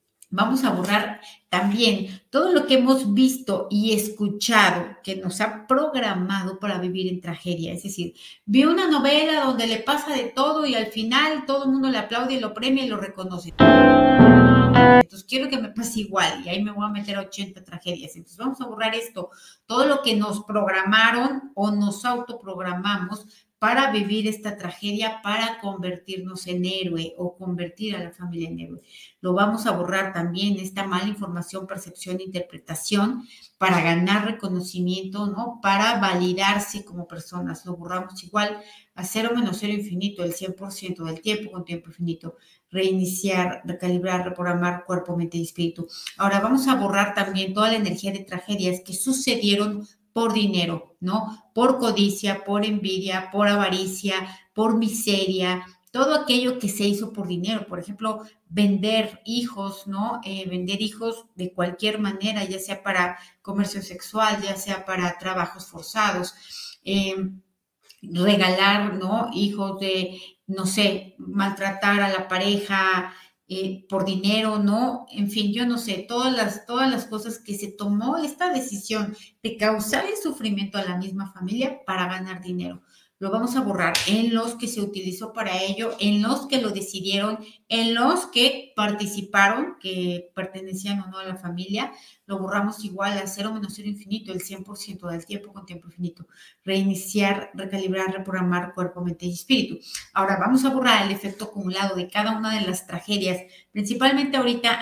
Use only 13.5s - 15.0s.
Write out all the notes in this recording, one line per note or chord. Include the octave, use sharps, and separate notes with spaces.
G2 E3 A3 C4 C#4 E4
E2 B2 F#3 A3
C#3 E3 B3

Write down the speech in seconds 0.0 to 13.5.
Vamos a borrar también todo lo que hemos visto y escuchado que nos ha programado para vivir en tragedia. Es decir, vi una novela donde le pasa de todo y al final todo el mundo le aplaude y lo premia y lo reconoce.